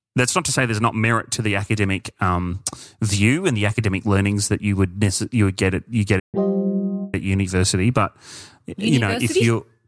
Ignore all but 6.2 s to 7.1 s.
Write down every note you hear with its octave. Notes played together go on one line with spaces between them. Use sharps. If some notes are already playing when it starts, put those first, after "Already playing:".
F#3 G3 F4 G4 C5 D#5